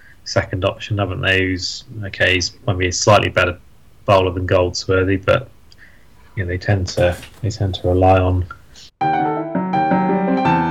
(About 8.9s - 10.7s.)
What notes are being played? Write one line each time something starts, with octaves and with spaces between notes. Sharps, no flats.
D#2 G5
F#5
D#3
A4
E4
F#3
D#2 G5
F#3
G3
C4
G5
E2 A5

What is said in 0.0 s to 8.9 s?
second option, haven't they? Who's okay, he's maybe a slightly better bowler than Goldsworthy, but you know, they tend to they tend to rely on